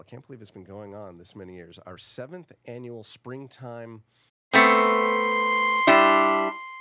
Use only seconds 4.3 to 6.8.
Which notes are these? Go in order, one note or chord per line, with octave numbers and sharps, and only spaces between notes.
A3 B3 C4 C6
G3 D4 E4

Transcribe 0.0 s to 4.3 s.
I can't believe it's been going on this many years. Our seventh annual springtime